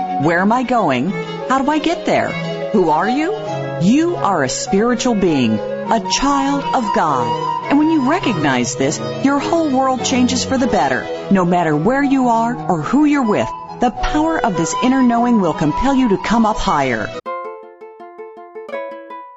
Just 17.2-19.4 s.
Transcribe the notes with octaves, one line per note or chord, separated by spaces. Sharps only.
F4 C5
A4
F4
A4
F4
A4
F4
A4
D5
E4 B4 C#5
E4
B4